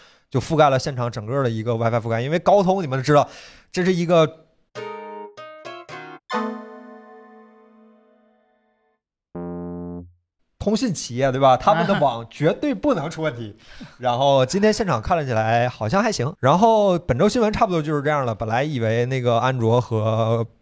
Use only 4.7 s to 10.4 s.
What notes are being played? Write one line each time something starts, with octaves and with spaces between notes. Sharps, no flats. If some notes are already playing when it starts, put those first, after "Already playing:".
G#3 D#4 A4 A#4
D#4
F4 C#5 E5
D#3 C#4 F4 F#4
A3 B3 D#5 F#5 C6 A6
F2